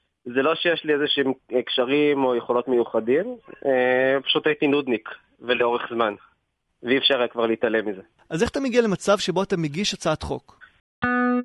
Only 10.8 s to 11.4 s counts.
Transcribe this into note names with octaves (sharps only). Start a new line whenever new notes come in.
B3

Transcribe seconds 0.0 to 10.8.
זה לא שיש לי איזה שהם קשרים או יכולות מיוחדים, אה, פשוט הייתי נודניק, ולאורך זמן. ואי אפשר היה כבר להתעלם מזה. אז איך אתה מגיע למצב שבו אתה מגיש הצעת חוק?